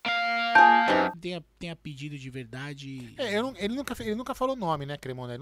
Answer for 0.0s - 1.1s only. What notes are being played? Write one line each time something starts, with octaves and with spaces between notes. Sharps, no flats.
A#3 F5
F4 G#4 A5 G6
F#2 C3 E3 D#4